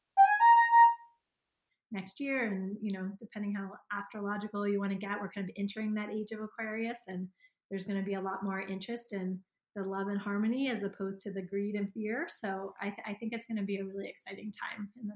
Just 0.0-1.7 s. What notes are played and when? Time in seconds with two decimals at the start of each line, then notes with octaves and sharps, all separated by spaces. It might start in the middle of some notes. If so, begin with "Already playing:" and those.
0.17 G5
0.25 G#5
0.40 A#5
0.55 A#5
0.71 A#5